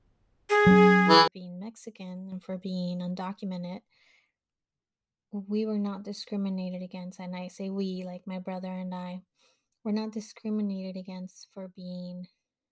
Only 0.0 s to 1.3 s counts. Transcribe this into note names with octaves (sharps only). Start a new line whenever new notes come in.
G#4
F#3 C#4
E3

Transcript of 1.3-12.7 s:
being Mexican and for being undocumented, we were not discriminated against. And I say we, like my brother and I, were not discriminated against for being